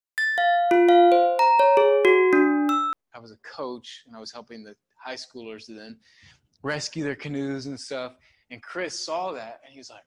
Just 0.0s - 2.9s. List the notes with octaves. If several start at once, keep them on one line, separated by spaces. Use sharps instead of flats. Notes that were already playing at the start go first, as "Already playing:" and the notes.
A6
F5
F4
F5
C5
A#5
C#5
G#4
F#4
D4
E6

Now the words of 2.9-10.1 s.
I was a coach, and I was helping the high schoolers then rescue their canoes and stuff. And Chris saw that, and he was like,